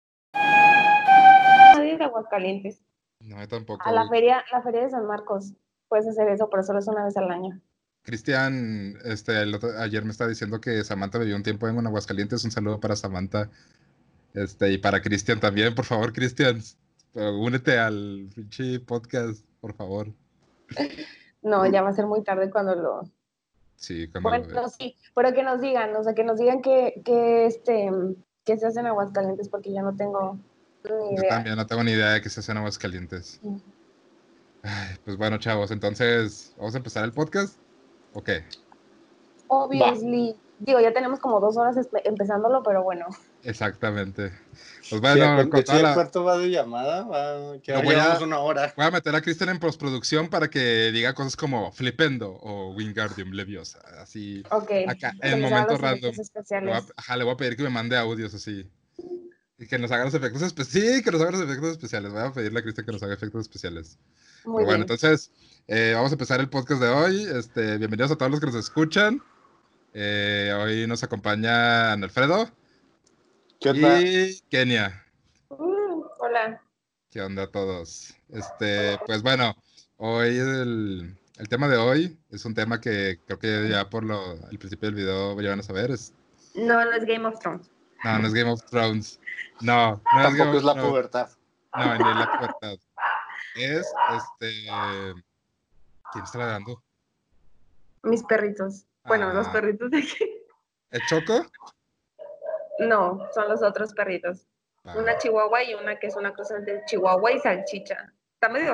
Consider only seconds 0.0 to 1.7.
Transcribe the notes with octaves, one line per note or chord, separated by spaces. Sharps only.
G#5
G5
G5